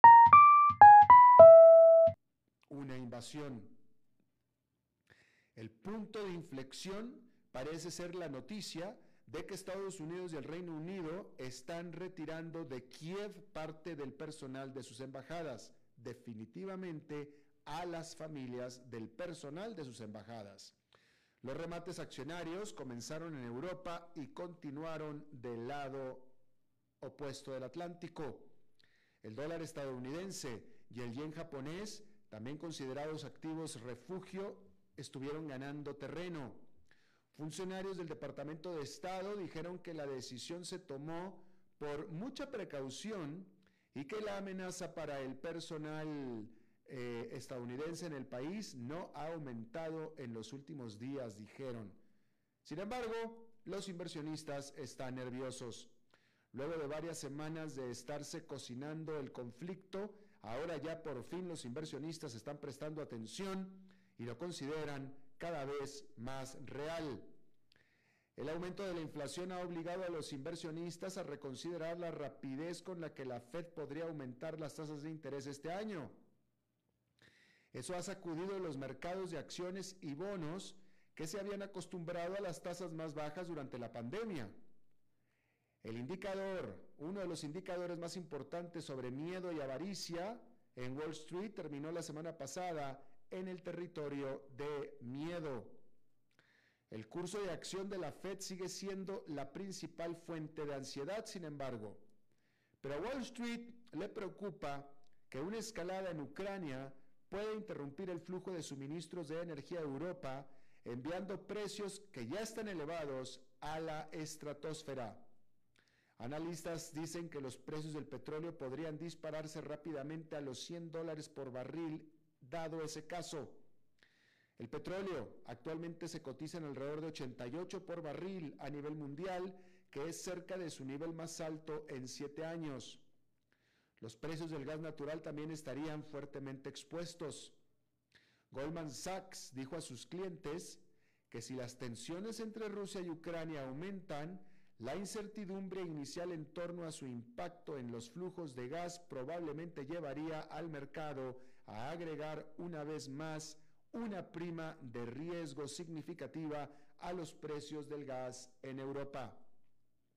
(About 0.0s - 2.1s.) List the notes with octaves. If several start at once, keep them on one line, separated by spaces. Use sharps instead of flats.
A#5
D6
G#5
B5
E5